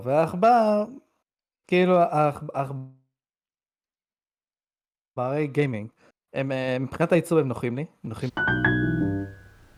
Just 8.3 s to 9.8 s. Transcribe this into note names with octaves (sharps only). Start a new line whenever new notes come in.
F#6
B1 G6
B1 G#6
E3
G2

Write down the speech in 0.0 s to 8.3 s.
והעכבר, כאילו העכ- העכברי גיימינג, הם אה, מבחינת העיצוב הם נוחים לי, נוחים